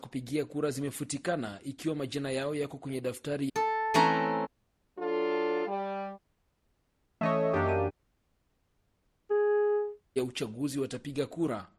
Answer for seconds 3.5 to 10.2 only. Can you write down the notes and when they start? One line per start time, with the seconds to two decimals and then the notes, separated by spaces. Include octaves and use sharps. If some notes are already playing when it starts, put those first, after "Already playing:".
3.56 A4
3.94 E3 A3 C4 C#4 E4 A#5
4.98 F#3 D4 F4 A4
5.66 G3
7.21 E3 A3 C#4 C#5 D#5 E5
7.53 F#2 A#3 D4 G4
7.69 D#7
9.31 G#4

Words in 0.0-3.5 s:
kupigia kura zimefutikana ikiwa majina yao yako kwenye daftari